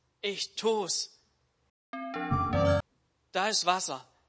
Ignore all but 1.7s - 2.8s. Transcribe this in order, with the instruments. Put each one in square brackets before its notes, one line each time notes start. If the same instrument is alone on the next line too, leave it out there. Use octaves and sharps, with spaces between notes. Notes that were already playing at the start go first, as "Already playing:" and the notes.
[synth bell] C4
F3 D4
[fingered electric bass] F2 C#3 A#3 [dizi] D6
[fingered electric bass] F#2 E3 C4 [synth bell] G3 C#4 [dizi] D5
[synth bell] D6 F6 G#6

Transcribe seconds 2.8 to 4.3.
Da ist Wasser.